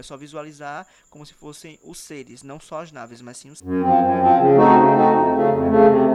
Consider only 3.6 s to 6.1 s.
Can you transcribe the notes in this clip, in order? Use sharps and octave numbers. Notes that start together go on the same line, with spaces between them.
F#2
F3 C4
F#2
F3 C4
C#3
A3 C4 D#4 F#4
C#3
A3 C4 D#4 F#4
F2
C#3 A3
F2
C#3 A3
C3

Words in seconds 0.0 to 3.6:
É só visualizar como se fossem os seres, não só as naves, mas sim os